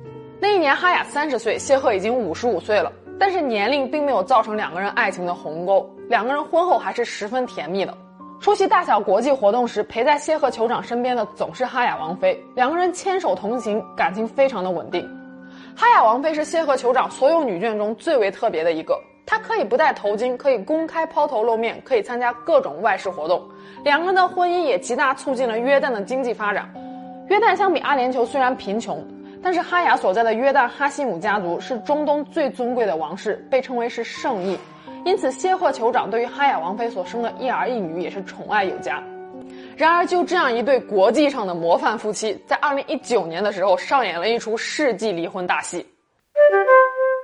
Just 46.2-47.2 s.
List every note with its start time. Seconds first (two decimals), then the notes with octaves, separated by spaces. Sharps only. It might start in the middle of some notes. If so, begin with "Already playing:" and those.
46.36 D5
46.51 G4
46.66 C5
46.97 C5